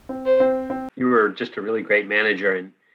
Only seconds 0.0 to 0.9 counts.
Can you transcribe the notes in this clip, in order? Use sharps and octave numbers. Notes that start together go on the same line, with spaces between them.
C4
C5
C4
C4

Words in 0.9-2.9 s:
You were just a really great manager, and